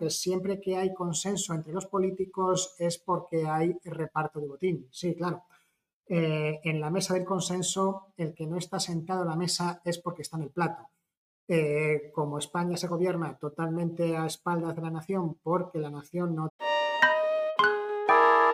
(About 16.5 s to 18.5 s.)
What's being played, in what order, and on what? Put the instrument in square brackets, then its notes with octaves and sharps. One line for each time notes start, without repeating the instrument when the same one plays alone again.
[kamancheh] D5 A#5
[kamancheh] D#5 [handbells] B5 G6 A#6
[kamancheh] G#4 [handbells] C6 F#6
[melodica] E4 G#4 D5 [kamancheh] A#4 A5 [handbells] G5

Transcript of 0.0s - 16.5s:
que siempre que hay consenso entre los políticos es porque hay reparto de botín. Sí, claro. Eh, en la mesa del consenso, el que no está sentado a la mesa es porque está en el plato. Eh, como España se gobierna totalmente a espaldas de la nación porque la nación no